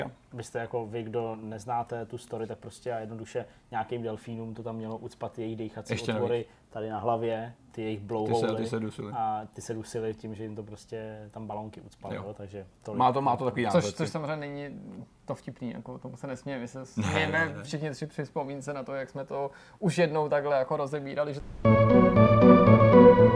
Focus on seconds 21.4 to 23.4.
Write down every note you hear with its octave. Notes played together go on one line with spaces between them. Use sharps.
A2 C#5
F#3 B3 C#5
A2 D5
F#3 B3 D5
A2 C#5
C#5
F#3 B3 B4
A2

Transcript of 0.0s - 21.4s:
A byste jako vy, kdo neznáte tu story, tak prostě a jednoduše nějakým delfínům to tam mělo ucpat jejich Ještě otvory tady na hlavě, ty jejich ty se, ty se dusili. a ty se dusily tím, že jim to prostě tam balonky ucpaly, Jo. jo. takže tolik. Má to, má to takový Což, což samozřejmě není to vtipný, jako tomu se nesmějeme. My se smějeme ne, ne. všichni tři při vzpomínce na to, jak jsme to už jednou takhle jako rozebírali, že